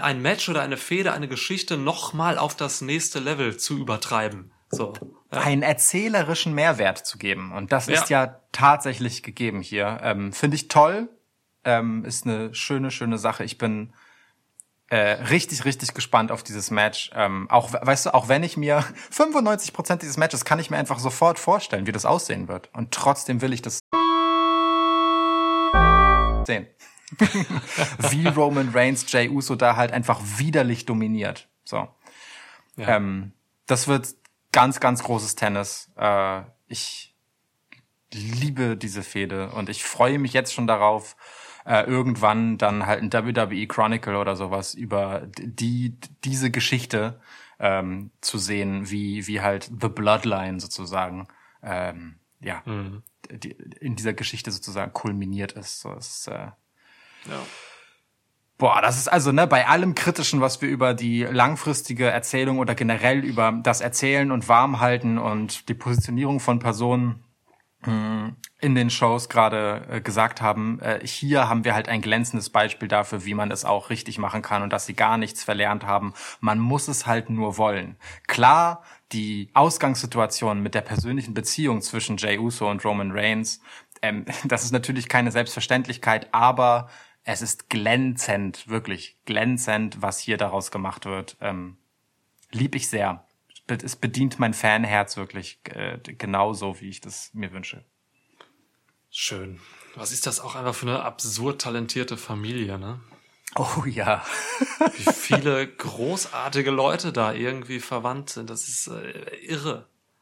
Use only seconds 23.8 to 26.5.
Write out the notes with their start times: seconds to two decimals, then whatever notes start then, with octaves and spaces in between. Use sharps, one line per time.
23.93 E4 C#6
25.74 A1 G4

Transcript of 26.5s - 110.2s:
sehen. wie Roman Reigns Jay Uso da halt einfach widerlich dominiert. So. Ja. Ähm, das wird ganz, ganz großes Tennis. Äh, ich liebe diese Fehde und ich freue mich jetzt schon darauf, äh, irgendwann dann halt ein WWE Chronicle oder sowas über die diese Geschichte ähm, zu sehen, wie wie halt The Bloodline sozusagen ähm, ja mhm. die, in dieser Geschichte sozusagen kulminiert ist. So, ist äh, ja. Boah, das ist also ne, bei allem Kritischen, was wir über die langfristige Erzählung oder generell über das Erzählen und Warmhalten und die Positionierung von Personen hm, in den Shows gerade äh, gesagt haben, äh, hier haben wir halt ein glänzendes Beispiel dafür, wie man es auch richtig machen kann und dass sie gar nichts verlernt haben. Man muss es halt nur wollen. Klar, die Ausgangssituation mit der persönlichen Beziehung zwischen Jay Uso und Roman Reigns, ähm, das ist natürlich keine Selbstverständlichkeit, aber es ist glänzend, wirklich glänzend, was hier daraus gemacht wird. Ähm, lieb ich sehr. Es bedient mein Fanherz wirklich äh, genauso, wie ich das mir wünsche. Schön. Was ist das auch einfach für eine absurd talentierte Familie, ne? Oh ja. wie viele großartige Leute da irgendwie verwandt sind. Das ist äh, irre.